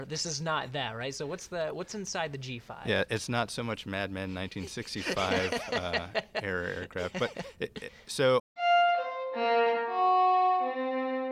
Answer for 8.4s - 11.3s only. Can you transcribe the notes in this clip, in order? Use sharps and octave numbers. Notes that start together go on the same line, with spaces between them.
F5
C5
A#3
F#4
C4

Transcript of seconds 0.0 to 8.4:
This is not that, right? So what's the what's inside the G5? Yeah, it's not so much Mad Men 1965 uh, era aircraft, but it, it- so